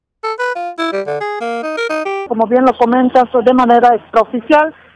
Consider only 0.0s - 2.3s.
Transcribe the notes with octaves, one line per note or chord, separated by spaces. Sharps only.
A4
B4
F4
E4
G3
D3
G#4
A#3
D#4
A#4
D#4
G4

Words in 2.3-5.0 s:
Como bien lo comentas, de manera extraoficial